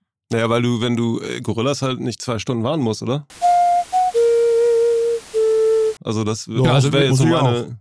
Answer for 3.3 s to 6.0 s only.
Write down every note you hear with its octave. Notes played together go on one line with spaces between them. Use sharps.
F5
F#5
A#4
A4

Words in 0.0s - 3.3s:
Naja, weil du, wenn du äh, Gorillas halt nicht zwei Stunden warten musst, oder?